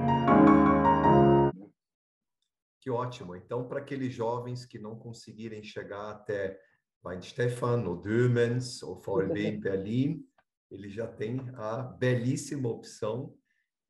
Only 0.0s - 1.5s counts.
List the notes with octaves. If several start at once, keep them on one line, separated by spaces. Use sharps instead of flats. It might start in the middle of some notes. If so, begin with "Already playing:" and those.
Already playing: F2 C#3 A#3
A#5
D#2 D#3 G#3 C#4 C#6
C#6
C#6
A#5
C#2 C#3 F3 A#5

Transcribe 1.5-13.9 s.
Né? Que ótimo! Então para aqueles jovens que não conseguirem chegar até Weinstefan ou Dürmens ou VLB em Berlim, ele já tem a belíssima opção